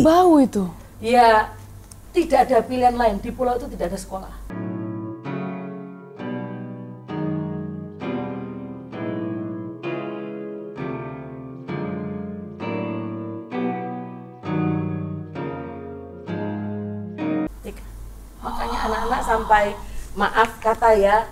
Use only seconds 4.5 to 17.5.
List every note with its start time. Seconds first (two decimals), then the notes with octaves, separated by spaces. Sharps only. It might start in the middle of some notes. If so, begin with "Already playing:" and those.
Already playing: B1 A2 F#3 A3 C#4
5.25 C#3 F#3 A3
6.16 B1 B2 G3
7.08 F#2 D#3 G#3
8.00 E2 B2 G3 C4 F4
8.92 B1 A2 E3 G#3
9.83 C#3 E3 G#3 C#4 F4
10.76 D2 C3 F3 A3
11.68 F#2 D3 F3 G#3
12.60 A2 F#3 A#3 D4
13.51 B2 F#3 B3 E4 G4
14.43 G2 D#3 F#3
15.35 F2 C#3 F3 A#3
16.27 G#2 F3 G#3
17.18 C#3 F#3 A#3 D#4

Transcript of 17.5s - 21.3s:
Tiga. Makanya anak-anak sampai maaf kata ya